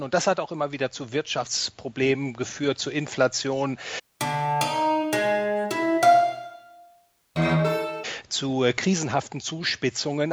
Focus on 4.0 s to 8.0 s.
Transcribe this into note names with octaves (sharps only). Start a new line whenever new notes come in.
D3
D#4
G#3
E4
F5
D#2
A4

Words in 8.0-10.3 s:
zu äh, krisenhaften Zuspitzungen.